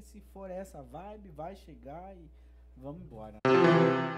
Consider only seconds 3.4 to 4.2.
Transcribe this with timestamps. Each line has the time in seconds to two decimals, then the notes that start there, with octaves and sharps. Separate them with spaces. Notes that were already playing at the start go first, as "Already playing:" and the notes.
3.45 C3
3.54 F3
3.64 E3
3.74 C3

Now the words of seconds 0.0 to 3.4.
se for essa vibe, vai chegar e vamos embora,